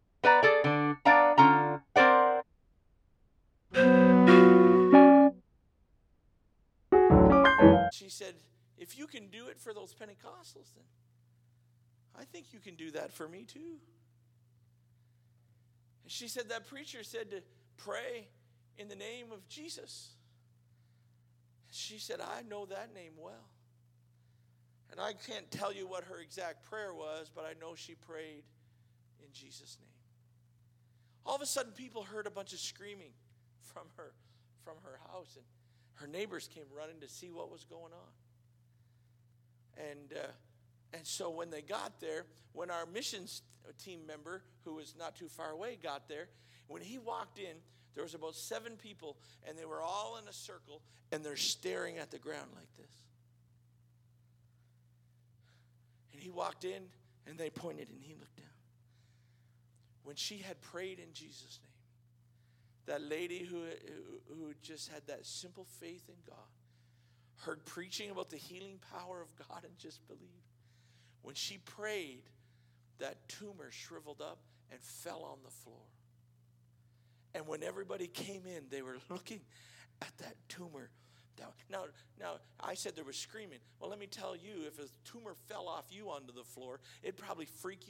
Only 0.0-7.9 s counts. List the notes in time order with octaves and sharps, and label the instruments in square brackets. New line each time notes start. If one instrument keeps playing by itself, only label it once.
[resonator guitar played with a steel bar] B3 B4 D5 A#5
G#4 A4 D5
D3 D4
B3 D4 D5 F5 A5 A#5
D3 C#4 F4 A#5
C4 A#4 C5 D5 F#5
[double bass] F#3 B3 [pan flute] C5
[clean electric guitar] F4 [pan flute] F#4
[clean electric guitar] C#4 D5 G#5
[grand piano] F#4 G#4
D1 A1 D3 F#3
C#4 D6
C6 G6 C7
F#2 E3 G#3 B4 C#5 A5
F5